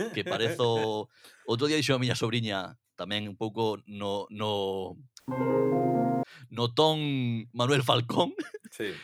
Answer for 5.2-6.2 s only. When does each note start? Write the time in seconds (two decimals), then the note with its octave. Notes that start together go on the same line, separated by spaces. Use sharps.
5.28 C3 C5
5.40 A#4
5.50 D#3 G#4
5.72 C3 F4
5.94 A#3